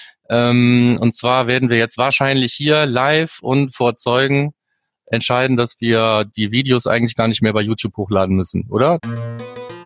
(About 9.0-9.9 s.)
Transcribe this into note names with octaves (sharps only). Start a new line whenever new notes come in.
A#2
A#2
B3
B3
F3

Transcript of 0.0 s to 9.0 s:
Ähm, und zwar werden wir jetzt wahrscheinlich hier live und vor Zeugen entscheiden, dass wir die Videos eigentlich gar nicht mehr bei YouTube hochladen müssen, oder?